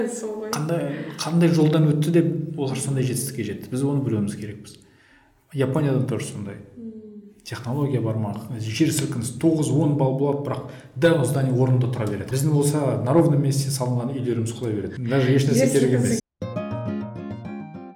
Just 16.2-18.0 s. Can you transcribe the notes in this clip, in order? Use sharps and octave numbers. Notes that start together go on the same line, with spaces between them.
A#2 C5
G#3 C#4 F4 D#5
A#2
G#3 C#4 F4
A#2
G#3 C#4 F4
A#2 F5
G#3 C#4 F4 G5
D#3
G3 C4 F4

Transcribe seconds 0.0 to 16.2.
Қандай қандай жолдан өтті деп олар сондай жетістікке жетті. Біз оны білуіміз керекпіз. Японияда тоже сондай. Технология бар ма? Жер сілкінісі тоғыз он балл болады бірақ дәл здание орнында тұра береді. Біздің болса на ровном месте салынған үйлеріміз құлай береді. Даже ешнәрсе керек емес.